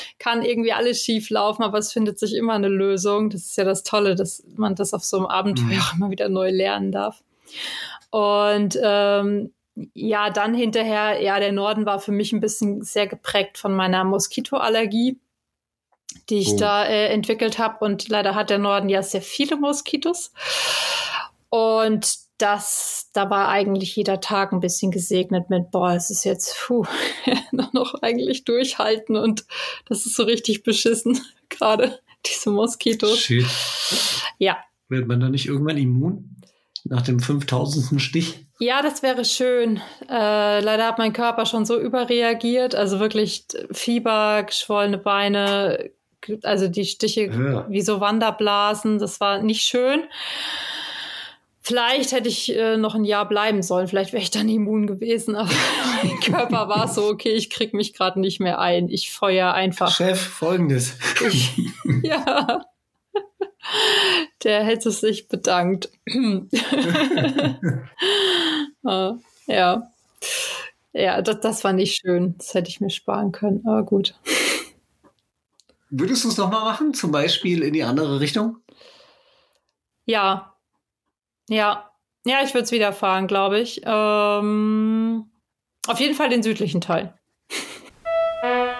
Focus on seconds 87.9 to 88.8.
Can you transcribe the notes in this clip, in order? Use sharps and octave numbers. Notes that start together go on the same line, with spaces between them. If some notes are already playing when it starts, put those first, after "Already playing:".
E5
B3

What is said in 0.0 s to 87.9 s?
kann irgendwie alles schief laufen, aber es findet sich immer eine Lösung. Das ist ja das Tolle, dass man das auf so einem Abenteuer mhm. auch immer wieder neu lernen darf. Und ähm, ja, dann hinterher, ja, der Norden war für mich ein bisschen sehr geprägt von meiner Moskitoallergie die ich oh. da äh, entwickelt habe. Und leider hat der Norden ja sehr viele Moskitos. Und das, da war eigentlich jeder Tag ein bisschen gesegnet mit, boah, es ist jetzt, puh, noch, noch eigentlich durchhalten und das ist so richtig beschissen, gerade diese Moskitos. Shit. Ja. Wird man da nicht irgendwann immun? Nach dem 5000. Stich? Ja, das wäre schön. Äh, leider hat mein Körper schon so überreagiert. Also wirklich Fieber, geschwollene Beine, also die Stiche ja. wie so Wanderblasen. Das war nicht schön. Vielleicht hätte ich äh, noch ein Jahr bleiben sollen. Vielleicht wäre ich dann immun gewesen. Aber mein Körper war so, okay, ich krieg mich gerade nicht mehr ein. Ich feuer einfach. Chef, folgendes. Ich, ja. Der hätte sich bedankt. uh, ja. Ja, das, das war nicht schön. Das hätte ich mir sparen können. Aber gut. Würdest du es nochmal machen? Zum Beispiel in die andere Richtung? Ja. Ja. Ja, ich würde es wieder fahren, glaube ich. Ähm, auf jeden Fall den südlichen Teil.